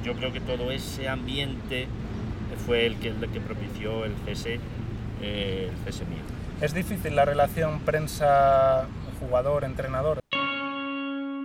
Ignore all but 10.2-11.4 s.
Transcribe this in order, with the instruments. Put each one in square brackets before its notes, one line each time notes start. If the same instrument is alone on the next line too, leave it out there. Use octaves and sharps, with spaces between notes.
[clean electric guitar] C#4 C#5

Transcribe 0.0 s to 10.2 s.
yo creo que todo ese ambiente fue el que, el que propició el cese, eh, el cese mío. Es difícil la relación prensa-jugador-entrenador,